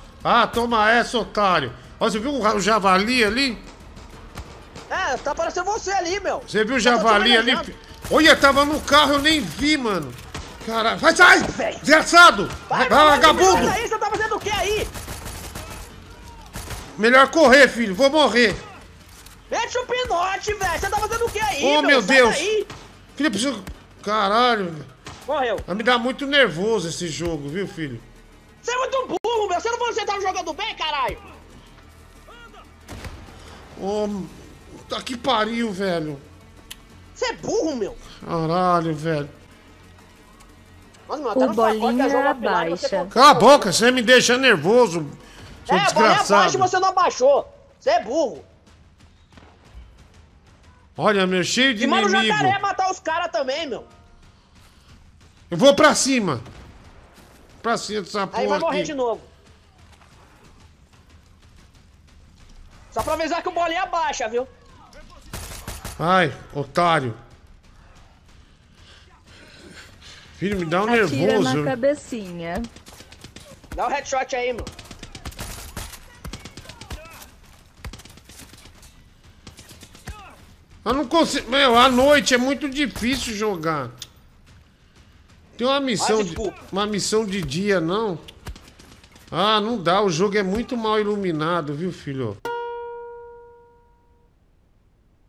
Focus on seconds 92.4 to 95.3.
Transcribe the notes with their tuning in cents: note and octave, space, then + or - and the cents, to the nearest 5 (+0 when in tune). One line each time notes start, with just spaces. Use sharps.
A#4 +30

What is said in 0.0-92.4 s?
Ah, toma essa, otário. Ó, você viu o javali ali? É, tá parecendo você ali, meu. Você viu o javali ali? Olha, tava no carro, eu nem vi, mano. Caralho. Vai, sai! Desgraçado! Vai, Sai vagabundo! daí, você tá fazendo o que aí? Melhor correr, filho. Vou morrer. Mete o pinote, velho. Você tá fazendo o que aí, Oh, meu Sai Deus. daí. Filho, eu preciso... Caralho. velho. Morreu. Vai me dar muito nervoso esse jogo, viu, filho? Você é muito burro, meu. Você não você tava jogando bem, caralho? Ô, tá que pariu, velho. Você é burro, meu. Caralho, velho. Meu, O pacote é Bolinha você abaixa. Cala a boca, você me deixa nervoso, seu É, desgraçado. abaixo e você não abaixou. Você é burro. Olha, meu, cheio de E manda o inimigo. jacaré matar os caras também, meu. Eu vou pra cima. Pra cima dessa porra Aí vai morrer aqui. de novo. Só pra avisar que o bolinha abaixa, viu? Ai, otário. Filho, me dá um Atira nervoso. na cabecinha. Dá o headshot aí, meu. Eu não consigo. Meu, à noite é muito difícil jogar. Tem uma missão. De, uma missão de dia, não? Ah, não dá. O jogo é muito mal iluminado, viu, filho?